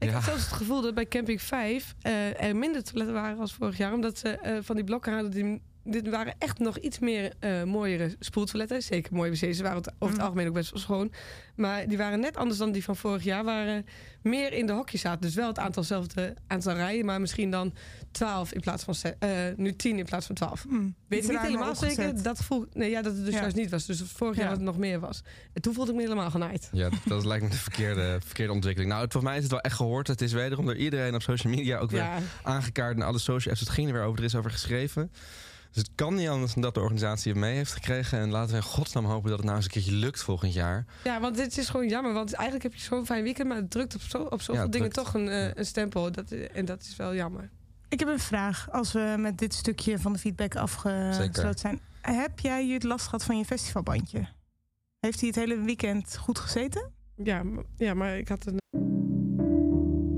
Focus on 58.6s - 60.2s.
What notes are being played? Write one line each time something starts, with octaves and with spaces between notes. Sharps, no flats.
C2 C3 E3 G3 C#4 D#4
C2 C3 E3 G3
D#2 D#3 F#3 D4 E4
D#2 D#3 F#3